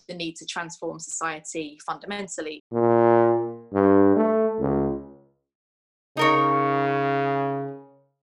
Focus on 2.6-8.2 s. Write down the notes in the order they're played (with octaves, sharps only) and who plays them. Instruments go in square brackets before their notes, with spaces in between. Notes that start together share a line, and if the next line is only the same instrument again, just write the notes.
[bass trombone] A#2
G2
A3
C#2
[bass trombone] C#3 [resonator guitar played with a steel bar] D#4 A#4 C#5